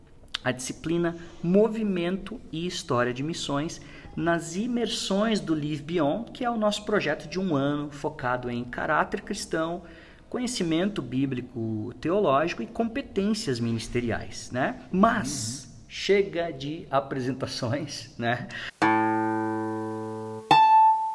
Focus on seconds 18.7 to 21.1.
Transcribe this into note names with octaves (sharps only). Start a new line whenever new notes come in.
A2
A5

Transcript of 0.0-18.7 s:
a disciplina Movimento e História de Missões nas imersões do Live Beyond, que é o nosso projeto de um ano focado em caráter cristão, conhecimento bíblico teológico e competências ministeriais, né? Mas uhum. chega de apresentações, né?